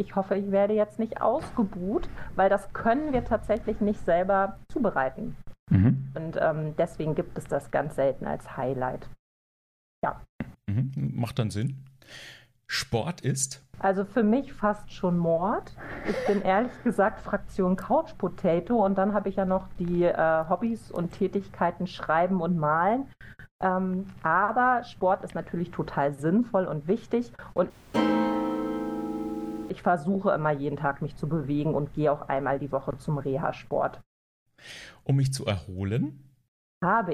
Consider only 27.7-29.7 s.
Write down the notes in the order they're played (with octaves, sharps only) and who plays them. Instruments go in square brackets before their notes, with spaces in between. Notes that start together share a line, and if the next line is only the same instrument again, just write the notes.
[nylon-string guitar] E3 A3 B3 C4 D#4 C5